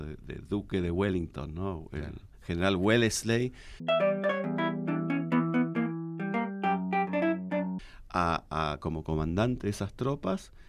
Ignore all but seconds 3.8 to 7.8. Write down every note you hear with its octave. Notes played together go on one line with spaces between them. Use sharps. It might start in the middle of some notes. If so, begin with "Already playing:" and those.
Already playing: E2
E5
G3 D5
D5
C#5
E2
E4
E3 D4
C#4
E3 B3
B3
E3 A#3
G3
A#3
F#2 G4
G4
F#2
D4
E4
F#2 D4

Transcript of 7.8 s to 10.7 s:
a, como comandante de esas tropas.